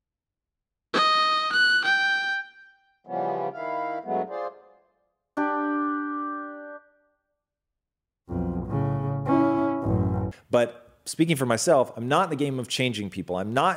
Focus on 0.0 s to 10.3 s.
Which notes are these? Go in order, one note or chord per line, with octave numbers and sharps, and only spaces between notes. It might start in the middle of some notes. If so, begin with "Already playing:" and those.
D#5
F#6
G5
C#3 E3 F3 G3 B3 C#4
D#3 E4 F5
G2 F#3 G#3 A3 B3
F4 G#4 C5 D5
D4 G4
B1 F2
A2 C#3
C#4 E4
A1 F#2